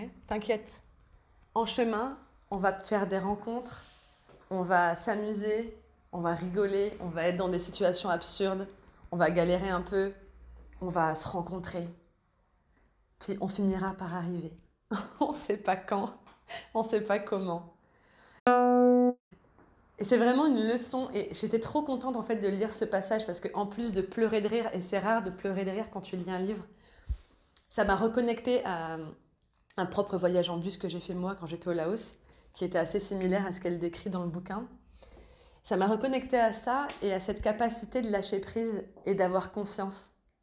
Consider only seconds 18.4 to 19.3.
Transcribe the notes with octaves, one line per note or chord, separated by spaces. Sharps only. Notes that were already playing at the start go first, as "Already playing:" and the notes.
B3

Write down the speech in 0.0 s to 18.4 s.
t'inquiète. En chemin, on va faire des rencontres, on va s'amuser, on va rigoler, on va être dans des situations absurdes, on va galérer un peu, on va se rencontrer. Puis on finira par arriver. on ne sait pas quand, on ne sait pas comment.